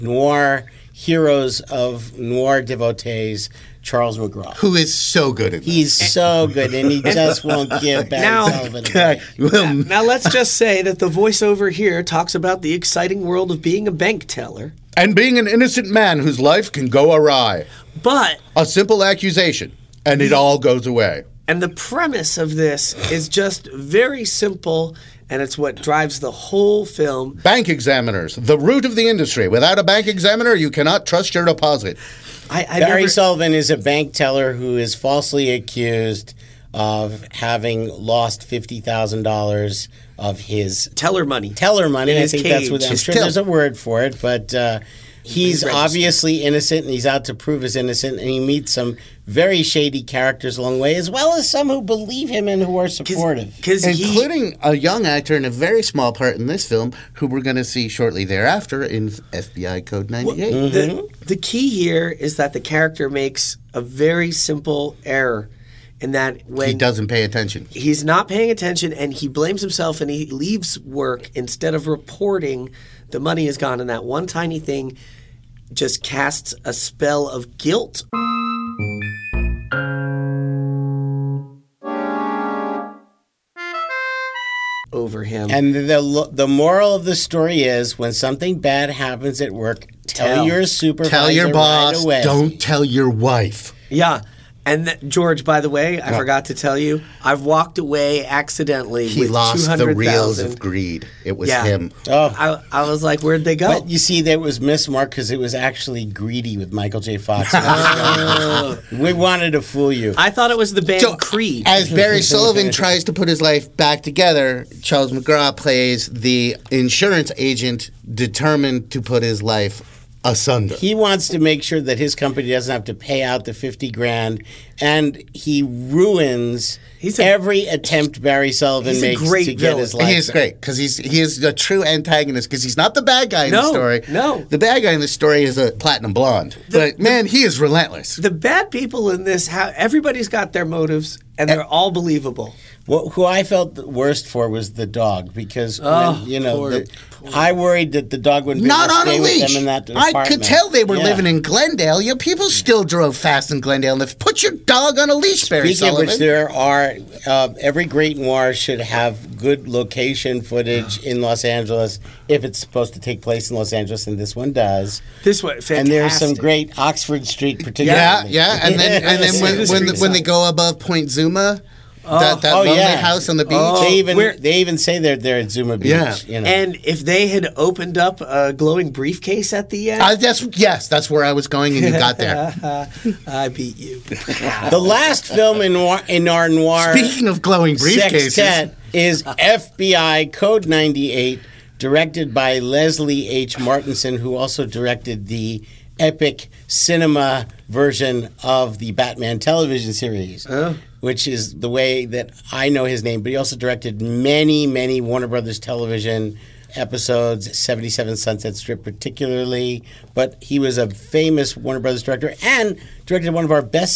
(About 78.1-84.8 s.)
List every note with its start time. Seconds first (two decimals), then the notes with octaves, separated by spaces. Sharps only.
78.13 A#3 C6 D#6 E6
78.79 G#2 D7
79.02 A6 D#7
79.33 A#1
79.72 C#3 C5 F6
81.83 G#3 A#3 C#4 D4 G4 C#5
83.57 F4
83.74 E5
83.90 C5
84.35 B5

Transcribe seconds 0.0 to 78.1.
noir heroes of noir devotees, Charles McGraw. Who is so good at this? He's so good, and he just won't give back. Now- Sullivan away. Well, Now let's just say that the voiceover here talks about the exciting world of being a bank teller, and being an innocent man whose life can go awry. but A simple accusation, and it all goes away. and the premise of this is just very simple, and it's what drives the whole film. Bank examiners, the root of the industry. Without a bank examiner, you cannot trust your deposit. I, I Barry never, Sullivan is a bank teller who is falsely accused of having lost fifty thousand dollars of his teller money. teller money. In I think that's what. I'm His sure till. there's a word for it, but uh, he's obviously innocent, and he's out to prove his innocent. And he meets some very shady characters along the way, as well as some who believe him and who are supportive. because he Including a young actor in a very small part in this film, who we're going to see shortly thereafter in FBI Code 98. Mm-hmm. the, the key here is that the character makes a very simple error in that when He doesn't pay attention. he's not paying attention and he blames himself and he leaves work instead of reporting the money is gone and that one tiny thing just casts a spell of guilt